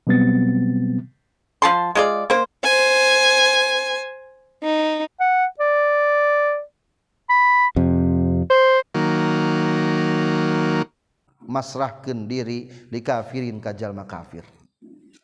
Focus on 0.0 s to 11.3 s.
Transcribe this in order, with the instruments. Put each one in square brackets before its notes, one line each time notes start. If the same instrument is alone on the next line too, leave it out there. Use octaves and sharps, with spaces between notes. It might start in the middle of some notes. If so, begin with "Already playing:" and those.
[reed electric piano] B2 F#3 G3 B3 C4 A6
[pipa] F3 A5 C6
G#3 F4 D5
A#3 C5
[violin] C5 G#5
D#4
[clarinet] F#5
D5
B5
[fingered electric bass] F2 C3
[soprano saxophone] C5
[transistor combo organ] D#3 F#3 A#3